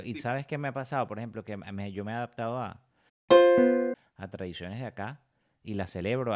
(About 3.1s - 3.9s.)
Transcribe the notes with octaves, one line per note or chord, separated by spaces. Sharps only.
F4 C5
B3